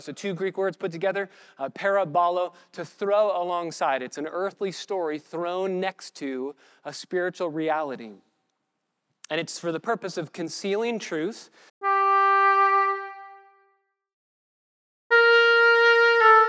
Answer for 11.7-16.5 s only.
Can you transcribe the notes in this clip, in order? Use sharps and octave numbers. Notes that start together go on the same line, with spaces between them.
G4
A#4
A4